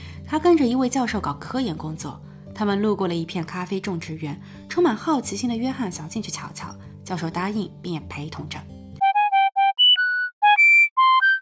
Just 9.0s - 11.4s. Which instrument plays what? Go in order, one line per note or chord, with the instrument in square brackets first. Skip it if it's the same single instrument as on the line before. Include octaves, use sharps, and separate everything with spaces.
[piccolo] G5
G#5
G5
G5
F#7
F#6
G#5
D7
C6
G6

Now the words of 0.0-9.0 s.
他跟着一位教授搞科研工作。他们路过了一片咖啡种植园，充满好奇心的约翰想进去瞧瞧，教授答应并也陪同着。